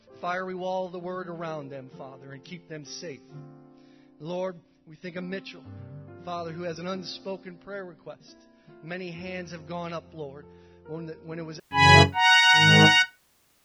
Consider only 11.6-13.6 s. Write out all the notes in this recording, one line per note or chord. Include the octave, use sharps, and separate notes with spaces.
F#2 C#3 E3 G#5 B5
F#5 A#5
G#2 D#3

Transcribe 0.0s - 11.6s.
fiery wall of the word around them, Father, and keep them safe. Lord, we think of Mitchell, Father, who has an unspoken prayer request. Many hands have gone up, Lord, when, it was